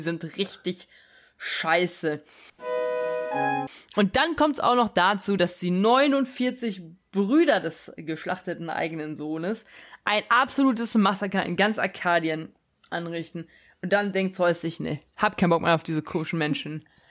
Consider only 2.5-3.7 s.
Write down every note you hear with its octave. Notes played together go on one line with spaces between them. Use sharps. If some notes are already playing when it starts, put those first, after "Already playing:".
B4 D#5
C#3 C4 G#5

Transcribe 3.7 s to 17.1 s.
Und dann kommt es auch noch dazu, dass die 49 Brüder des geschlachteten eigenen Sohnes ein absolutes Massaker in ganz Arkadien anrichten. Und dann denkt Zeus sich, ne, hab keinen Bock mehr auf diese komischen Menschen.